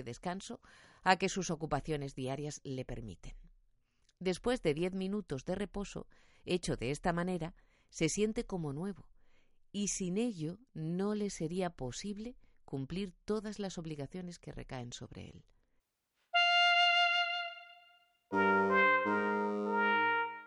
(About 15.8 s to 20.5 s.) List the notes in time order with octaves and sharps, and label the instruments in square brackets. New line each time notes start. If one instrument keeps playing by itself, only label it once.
[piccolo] F5
[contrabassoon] G2 [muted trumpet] A#4
[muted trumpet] C5
[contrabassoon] G#2 [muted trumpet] A#4
[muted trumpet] A#4